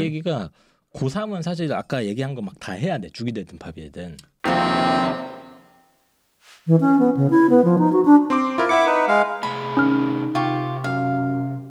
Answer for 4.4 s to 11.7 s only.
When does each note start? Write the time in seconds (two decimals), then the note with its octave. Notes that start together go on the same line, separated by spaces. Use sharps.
4.45 D#2 C3 D#3 F3 C4
6.67 E3
6.81 C#4
6.99 B3
7.17 C#3
7.30 E4
7.50 B3
7.64 F3
7.78 D#4
7.93 F#4
8.05 D4
8.30 C4 C6 D6
8.58 E4 F4 A#4
8.69 E4 E5 F#5 D6 C#7
8.86 D#4 B4
9.08 G#3 F5
9.43 C3 A3 G#4 B5
9.77 D#3 C#4 F6
10.35 C3 F4 G4 C#6
10.84 F#2 F5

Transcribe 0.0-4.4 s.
얘기가 고3은 사실 아까 얘기한 거 막 다 해야 돼. 죽이 되든 밥이 되든